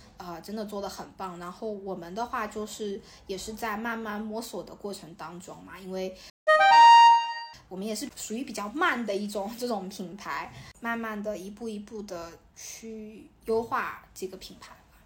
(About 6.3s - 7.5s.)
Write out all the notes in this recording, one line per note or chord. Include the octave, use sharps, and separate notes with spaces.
D#5
G5
A#5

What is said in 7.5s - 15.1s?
我们也是属于比较慢的一种 这种品牌，慢慢的一步一步的去优化这个品牌